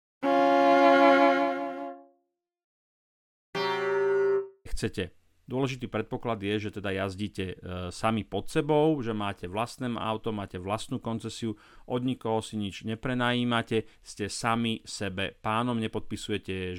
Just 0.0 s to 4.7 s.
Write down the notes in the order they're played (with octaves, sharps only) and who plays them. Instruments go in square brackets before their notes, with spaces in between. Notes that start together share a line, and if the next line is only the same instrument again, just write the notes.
[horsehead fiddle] C#4 F4
[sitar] C3 F#3 G4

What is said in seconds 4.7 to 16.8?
chcete. Dôležitý predpoklad je, že teda jazdíte e, sami pod sebou, že máte vlastné auto, máte vlastnú koncesiu, od nikoho si nič neprenajímate, ste sami sebe pánom, nepodpisujete